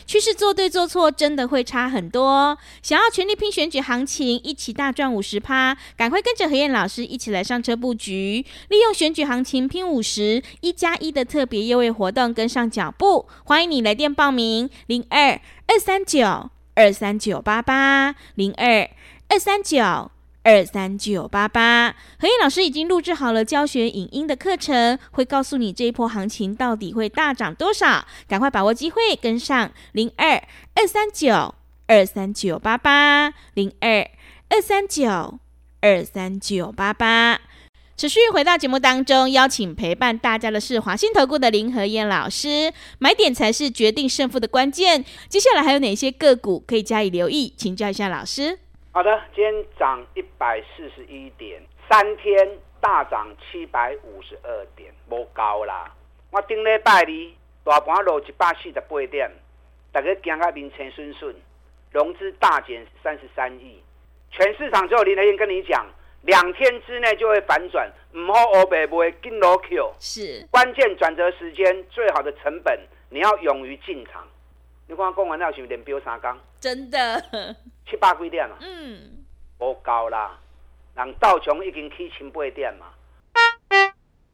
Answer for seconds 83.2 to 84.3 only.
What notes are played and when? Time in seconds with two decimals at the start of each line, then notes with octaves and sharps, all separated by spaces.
83.36 A#4
83.72 G4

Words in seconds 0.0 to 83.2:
趋势做对做错，真的会差很多。想要全力拼选举行情，一起大赚五十趴，赶快跟着何燕老师一起来上车布局，利用选举行情拼五十一加一的特别优惠活动，跟上脚步。欢迎你来电报名：零二二三九二三九八八零二二三九。二三九八八，何燕老师已经录制好了教学影音的课程，会告诉你这一波行情到底会大涨多少，赶快把握机会跟上零二二三九二三九八八零二二三九二三九八八。持续回到节目当中，邀请陪伴大家的是华信投顾的林何燕老师，买点才是决定胜负的关键。接下来还有哪些个股可以加以留意？请教一下老师。好的，今天涨一百四十一点，三天大涨七百五十二点，无高啦。我顶礼拜二大盘落一百四十八点，大家惊到面青顺顺，融资大减三十三亿，全市场只有林和彦跟你讲，两天之内就会反转，唔好黑白卖，紧锣 Q，是关键转折时间，最好的成本，你要勇于进场。你看讲完了是不是连标三天？真的七八几点啊？嗯，无够啦，人道琼已经起千八点嘛，